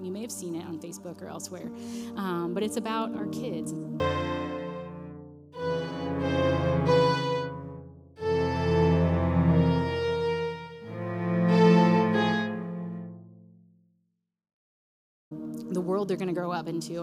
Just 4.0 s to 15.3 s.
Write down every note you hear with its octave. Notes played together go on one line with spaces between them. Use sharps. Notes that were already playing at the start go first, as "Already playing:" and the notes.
Already playing: F2 D3 F3 C5
F2 C#3 E3 B4
C5
B4
F2 C3 E3 A4
A#4
A2 F3
A4
G#4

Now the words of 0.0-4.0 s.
You may have seen it on Facebook or elsewhere, um, but it's about our kids